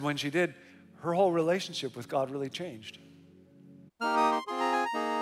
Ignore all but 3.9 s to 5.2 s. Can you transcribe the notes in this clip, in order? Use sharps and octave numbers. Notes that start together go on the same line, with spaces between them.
A#3 D#4 G4 F6
D#6
C6
C4 F4 G#4 C6
A#5
G#5
A#5
A#3 D#4 G#4